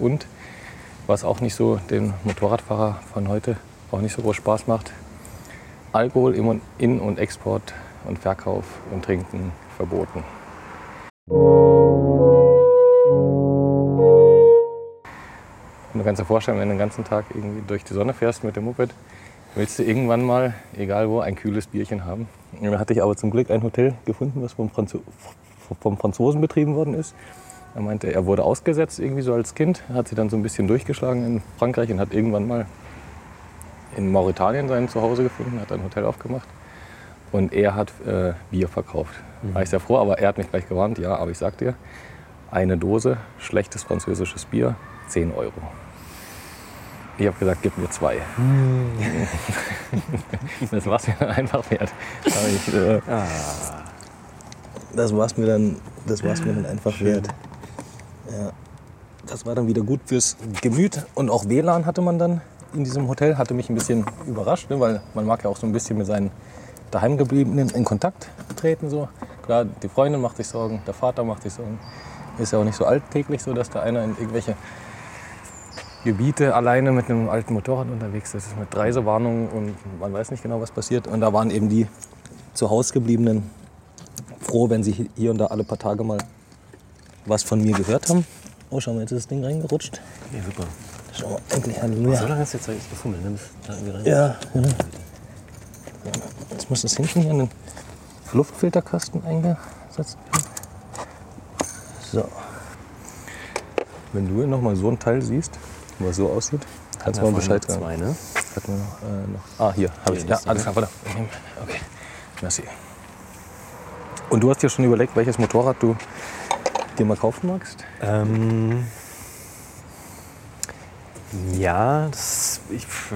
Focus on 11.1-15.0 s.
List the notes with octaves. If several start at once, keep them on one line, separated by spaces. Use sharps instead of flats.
F2 C#3 A#4
B4
F#2 C#3
A#4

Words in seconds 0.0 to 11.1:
Und was auch nicht so den Motorradfahrer von heute auch nicht so groß Spaß macht. Alkohol im In- und Export und Verkauf und Trinken verboten.